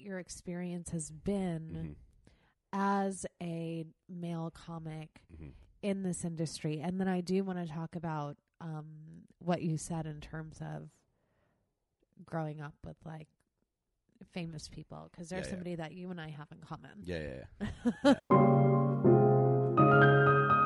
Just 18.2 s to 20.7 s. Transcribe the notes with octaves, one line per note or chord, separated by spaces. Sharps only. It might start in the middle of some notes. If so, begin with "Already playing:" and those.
C#3 G3 A#3 C#4 C6
C3 F3 G#3 C4 F4
C#3 G#3 D#4 D#6
F6
G6
D#6
D#6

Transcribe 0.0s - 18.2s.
your experience has been as a male comic in this industry. And then I do want to talk about um, what you said in terms of growing up with like famous people because there's Yeah, yeah. somebody that you and I have in common. Yeah, yeah, yeah. yeah